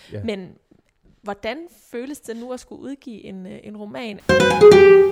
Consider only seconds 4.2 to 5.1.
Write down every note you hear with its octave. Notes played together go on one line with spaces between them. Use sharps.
C5
B4
G#5
G#4
G4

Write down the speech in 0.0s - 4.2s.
Ja. Men hvordan føles det nu at skulle udgive en, øh, en roman?